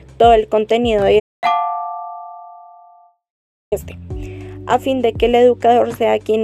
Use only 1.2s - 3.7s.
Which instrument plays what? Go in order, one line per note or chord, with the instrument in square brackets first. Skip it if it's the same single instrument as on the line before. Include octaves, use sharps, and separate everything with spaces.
[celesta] F5 F#5 A5 D6